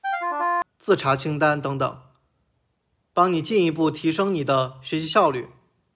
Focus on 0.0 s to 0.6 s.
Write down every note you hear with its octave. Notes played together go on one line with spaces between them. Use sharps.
G5
F5
F4
D4
F4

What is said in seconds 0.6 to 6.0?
自查清单等等，帮你进一步提升你的学习效率。